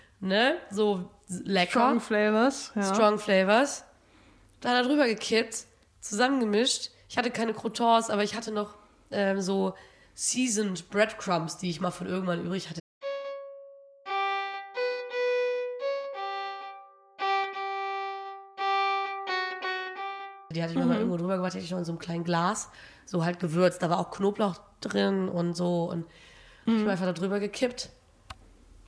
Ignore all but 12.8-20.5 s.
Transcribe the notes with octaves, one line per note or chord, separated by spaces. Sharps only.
C#5
G4
B4
B4
C#5
G4
G4
G4
G4
F#4
F#4
G4